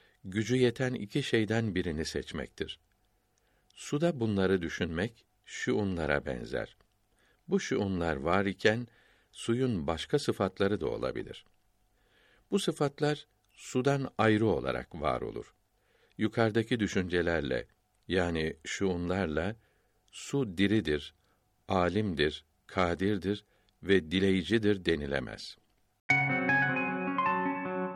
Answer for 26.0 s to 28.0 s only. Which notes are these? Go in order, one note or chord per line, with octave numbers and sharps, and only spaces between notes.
C#3 F#5
F#3 C4
C#3 G#5
F#5
F#3 C4
G#5
F#3
C#4
C6
F#3 A5
C#4
F#3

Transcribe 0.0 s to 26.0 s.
gücü yeten iki şeyden birini seçmektir. Suda bunları düşünmek şuunlara benzer. Bu şuunlar var iken suyun başka sıfatları da olabilir. Bu sıfatlar sudan ayrı olarak var olur. yukarıdaki düşüncelerle yani şuunlarla su diridir, alimdir, kadirdir ve dileyicidir denilemez.